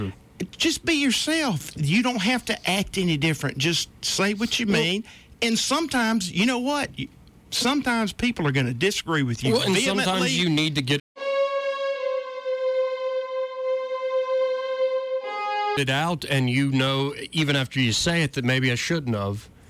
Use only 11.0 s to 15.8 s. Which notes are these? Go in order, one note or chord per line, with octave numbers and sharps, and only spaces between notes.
C#5
C#5
C5
C5
G#4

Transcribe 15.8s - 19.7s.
it out, and you know, even after you say it, that maybe I shouldn't have.